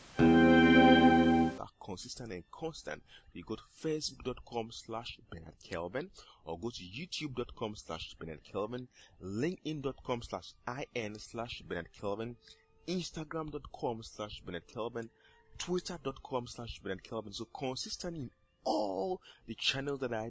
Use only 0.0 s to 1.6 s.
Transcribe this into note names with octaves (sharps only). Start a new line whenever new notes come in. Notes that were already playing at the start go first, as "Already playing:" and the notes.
E2 G3 C4 G5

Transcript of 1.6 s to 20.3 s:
are consistent and constant. You go to facebook.com slash Bernard Kelvin or go to youtube.com slash Bernard Kelvin, linkedin.com slash in slash Bernard Kelvin, instagram.com slash Bernard Kelvin, twitter.com slash Bernard Kelvin. So consistent in all the channels that I